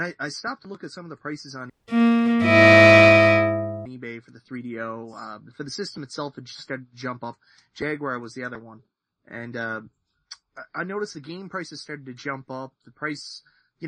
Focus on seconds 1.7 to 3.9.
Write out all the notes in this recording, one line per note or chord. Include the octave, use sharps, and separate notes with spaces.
A#3
G#2 E4 D#5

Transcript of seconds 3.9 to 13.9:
eBay for the 3DO. Uh, for the system itself, it just started to jump up. Jaguar was the other one. And, uh, I- noticed the game prices started to jump up. The price, you